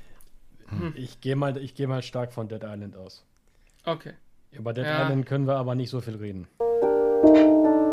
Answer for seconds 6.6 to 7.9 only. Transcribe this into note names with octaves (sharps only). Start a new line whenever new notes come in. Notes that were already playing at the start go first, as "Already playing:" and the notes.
Already playing: A#3
D4 G4 A#4
A3 D#4
D4 A4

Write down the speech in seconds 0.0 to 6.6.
Ich gehe mal, ich gehe mal stark von Dead Island aus. okay. Über Dead Ja. Island können wir aber nicht so viel reden.